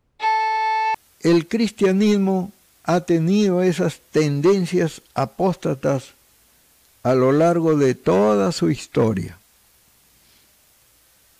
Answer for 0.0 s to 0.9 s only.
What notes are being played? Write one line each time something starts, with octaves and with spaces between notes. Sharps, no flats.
A4